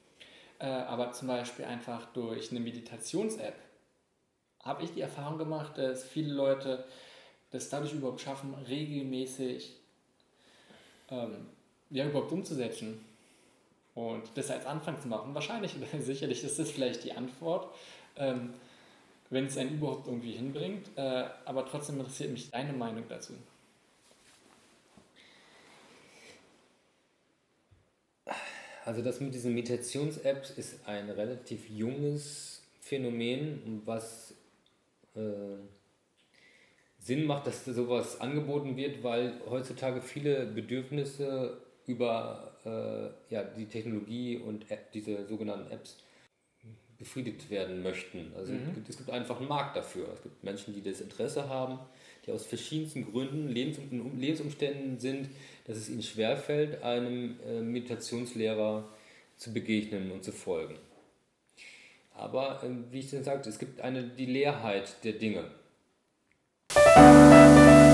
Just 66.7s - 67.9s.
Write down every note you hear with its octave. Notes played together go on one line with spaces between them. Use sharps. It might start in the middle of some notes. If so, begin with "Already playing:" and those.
D5
E5
D2 D3 B3 D4 F#5
E5
D5
E5